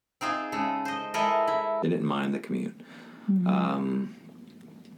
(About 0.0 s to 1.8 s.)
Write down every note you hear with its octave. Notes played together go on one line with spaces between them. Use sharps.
C4 D#4 F4 G#4
C#3 G#3 A4
C5 D#5
G#3 E4 A4 A#4 D#5
E4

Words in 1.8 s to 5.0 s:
I didn't mind the commute. Um,